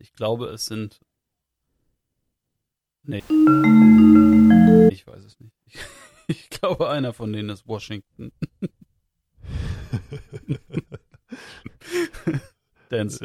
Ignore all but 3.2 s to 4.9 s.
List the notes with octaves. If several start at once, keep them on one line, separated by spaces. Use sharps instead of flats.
D#4
C#3
A3
F2
D#4
C#3
A3
F3
A4